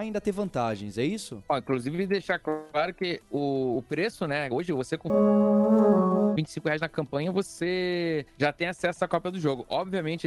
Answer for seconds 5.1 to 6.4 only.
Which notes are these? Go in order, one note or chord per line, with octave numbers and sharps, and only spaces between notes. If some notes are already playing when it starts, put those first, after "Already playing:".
Already playing: G#3 C#5
A3
G#3
F#3
G#3